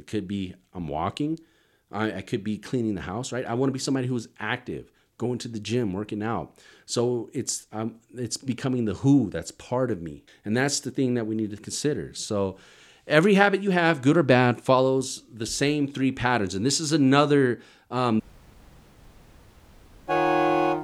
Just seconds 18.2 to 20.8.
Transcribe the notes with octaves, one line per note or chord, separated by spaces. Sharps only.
D#3 F4 C#5 F#5 G#5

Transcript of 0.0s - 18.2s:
It could be I'm walking. I, I could be cleaning the house. Right. I want to be somebody who is active going to the gym, working out. So it's um, it's becoming the who that's part of me, and that's the thing that we need to consider. So every habit you have, good or bad, follows the same three patterns, and this is another. Um,